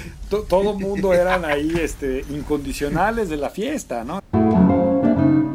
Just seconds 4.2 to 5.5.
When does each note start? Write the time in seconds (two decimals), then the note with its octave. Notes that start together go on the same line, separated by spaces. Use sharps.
4.33 A2 A3 E4 F#4 G#4 A4
4.54 E2 C#3 F#3 G#3 A5
4.69 C#4 C5 F5
5.02 A#3 D4 G4 A#4 D5 E5
5.16 C#3 D#4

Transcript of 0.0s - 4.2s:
to, todo mundo eran ahí este, incondicionales de la fiesta, ¿no?